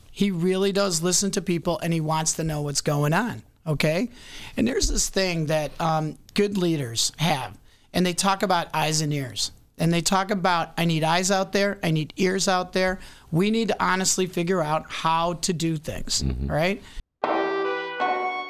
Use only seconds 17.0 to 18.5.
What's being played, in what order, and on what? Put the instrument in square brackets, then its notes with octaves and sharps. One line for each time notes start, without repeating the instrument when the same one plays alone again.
[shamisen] E3 [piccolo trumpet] G4
[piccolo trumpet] B4
[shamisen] D4 F#4 [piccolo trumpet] C#6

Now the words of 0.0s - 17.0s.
He really does listen to people, and he wants to know what's going on. Okay, and there's this thing that um, good leaders have, and they talk about eyes and ears. And they talk about, I need eyes out there, I need ears out there. We need to honestly figure out how to do things, right?